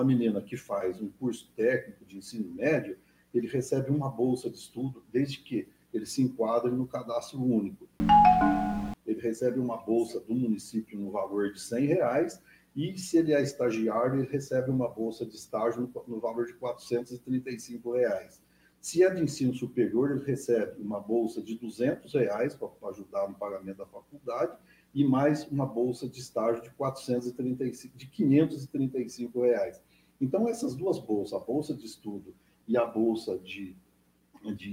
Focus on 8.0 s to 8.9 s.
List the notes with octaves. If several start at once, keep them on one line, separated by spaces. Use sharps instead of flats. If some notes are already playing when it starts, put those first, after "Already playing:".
Already playing: F3 A3 D4
G#5
F#5
G#3 D4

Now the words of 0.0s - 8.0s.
a menina que faz um curso técnico de ensino médio, ele recebe uma bolsa de estudo desde que ele se enquadre no cadastro único.